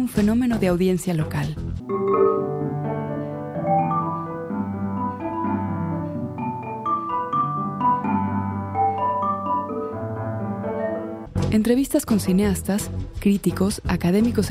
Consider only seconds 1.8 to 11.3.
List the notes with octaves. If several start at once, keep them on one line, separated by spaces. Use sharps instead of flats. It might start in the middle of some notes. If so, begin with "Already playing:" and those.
Already playing: B2
G3 G4
G4
D4 A4
D3
D3
A3
D4
B4
E3 D5
G5
B3 A5
D6
E4 B5
B4
G2
G3
B3 B5
E4 A5
B5
G2 A5
E3
D4
B2
B2 A5
A3 A5
E4 D6
B4 B5
D3 D6
G3
B3 B5
G2 A5
G2
G3
A4 G5
D5 B5
B5
G3 D6
D4 B5
B3 A4
A2
A2
G3
A3 D5
E5
E4
B4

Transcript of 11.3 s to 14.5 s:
Entrevistas con cineastas, críticos, académicos